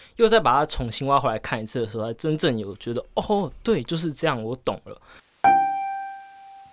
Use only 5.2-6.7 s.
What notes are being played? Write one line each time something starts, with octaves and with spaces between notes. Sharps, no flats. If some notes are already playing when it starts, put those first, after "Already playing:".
G5